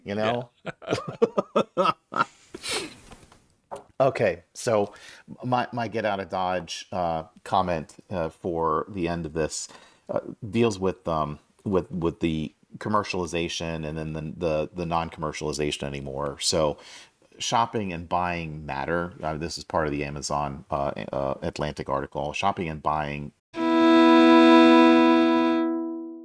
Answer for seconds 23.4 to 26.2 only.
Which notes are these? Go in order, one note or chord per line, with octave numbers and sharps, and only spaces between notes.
B3 E4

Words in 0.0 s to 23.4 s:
You know. okay, so my my get out of dodge uh, comment uh, for the end of this uh, deals with um with with the commercialization and then the the, the non commercialization anymore. So shopping and buying matter. Uh, this is part of the Amazon uh, uh, Atlantic article. Shopping and buying